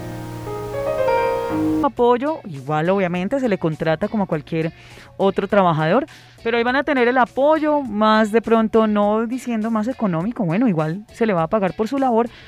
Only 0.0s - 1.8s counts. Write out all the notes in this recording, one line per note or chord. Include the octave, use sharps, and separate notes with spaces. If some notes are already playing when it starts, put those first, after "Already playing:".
Already playing: A#2 F3 D#4
G#4
C#5
D#5
C5
A#4
C5
G#2 D#3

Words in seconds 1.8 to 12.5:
apoyo, igual obviamente se le contrata como a cualquier otro trabajador, pero ahí van a tener el apoyo, más de pronto no diciendo más económico, bueno, igual se le va a pagar por su labor,